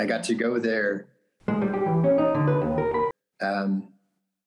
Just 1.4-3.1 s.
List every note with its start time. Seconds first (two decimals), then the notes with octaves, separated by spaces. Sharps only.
1.48 G#3
1.62 G3
1.74 G4
1.86 E3
2.04 C#4
2.18 D#4
2.35 D3
2.47 B4
2.62 D#2
2.78 A#4
2.94 B5